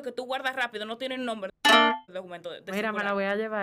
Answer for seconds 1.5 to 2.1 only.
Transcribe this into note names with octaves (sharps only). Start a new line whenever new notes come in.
A3 A#3 D4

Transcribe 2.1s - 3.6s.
del documento. de- de Mira, me la voy a llevar